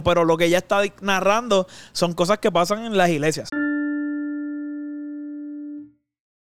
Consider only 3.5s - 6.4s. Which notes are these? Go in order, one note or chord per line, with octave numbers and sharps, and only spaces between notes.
D4 F6 A6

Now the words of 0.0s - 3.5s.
Pero lo que ella está narrando son cosas que pasan en las iglesias.